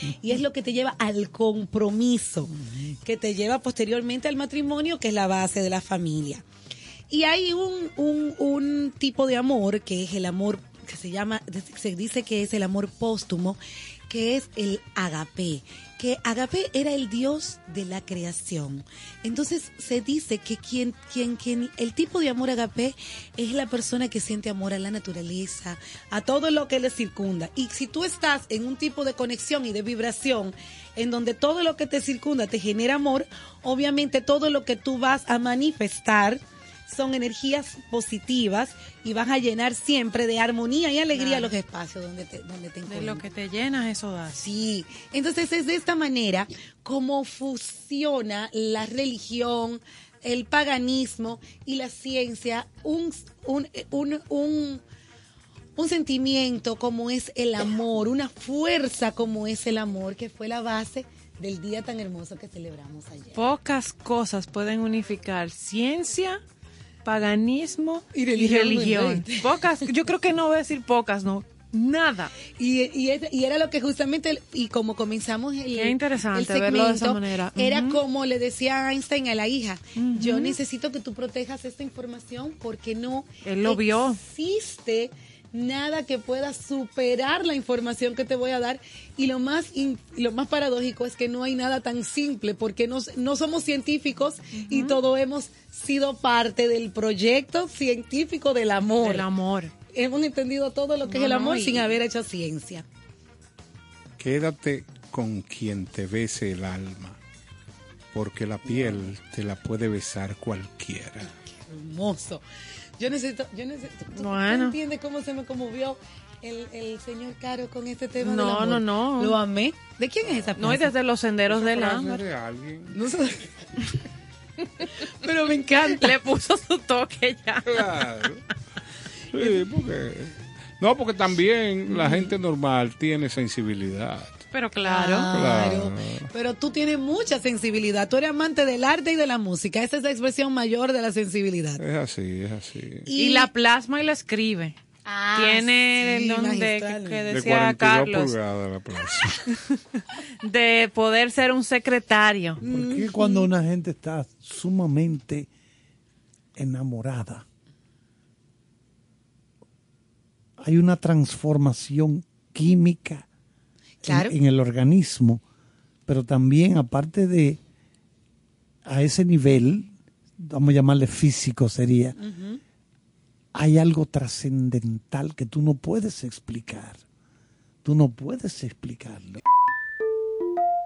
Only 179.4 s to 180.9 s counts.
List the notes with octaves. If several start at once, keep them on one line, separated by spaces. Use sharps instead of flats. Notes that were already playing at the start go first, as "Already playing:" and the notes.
B5
A6
A4
F4
F5